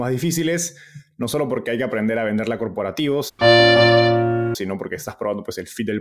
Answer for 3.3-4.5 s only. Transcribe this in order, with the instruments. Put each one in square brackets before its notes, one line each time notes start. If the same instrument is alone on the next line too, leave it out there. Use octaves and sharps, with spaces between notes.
[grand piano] A#2 [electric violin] D5
[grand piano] C#4
A#2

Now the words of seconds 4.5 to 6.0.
sino porque estás probando pues, el fit del